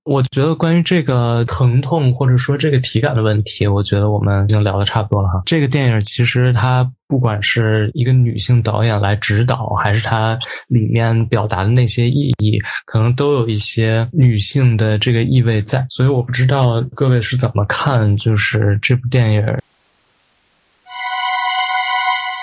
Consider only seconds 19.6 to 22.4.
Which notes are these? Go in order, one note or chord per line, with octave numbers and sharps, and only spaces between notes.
F#5 B5 C6